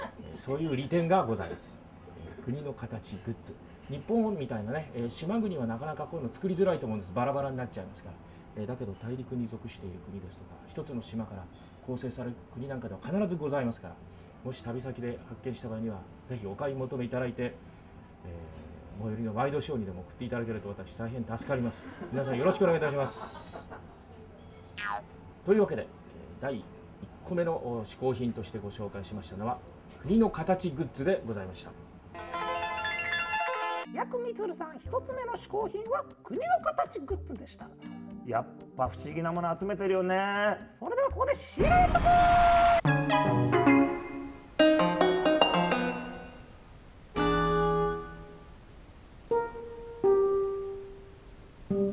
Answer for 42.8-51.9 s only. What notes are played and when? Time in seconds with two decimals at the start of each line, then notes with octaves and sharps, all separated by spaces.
42.85 D3 C#4 G#6 D#7
43.10 D#5 G#5 B5
43.25 G2 B2
43.52 F4 F#4 G#4 B5
43.66 C#4 F4 C7 D#7
44.59 D#4
44.79 F3
45.01 F#4
45.25 D#4
45.41 A#5
45.54 F3
45.71 B3
47.16 G1 E2 D4 G#4 D5 F#6
49.31 A#4
50.04 G4
51.71 G3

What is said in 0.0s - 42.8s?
そういう利点がございます、国の形グッズ。日本みたいなね、島国はなかなかこういうの作りづらいと思うんです。バラバラになっちゃいますから、だけど大陸に属している国ですとか一つの島から構成される国なんかでは必ずございますからもし旅先で発見した場合にはぜひお買い求めいただいて、えー最寄りのワイドショーにでも送っていただけると私大変助かります。皆さんよろしくお願いいたします。というわけで 第1 個目の嗜好品としてご紹介しましたのは国の形グッズでございました。ヤクミツルさん一つ目の嗜好品は国の形グッズでした。やっぱ不思議なもの集めてるよね。それではここでシートクイズ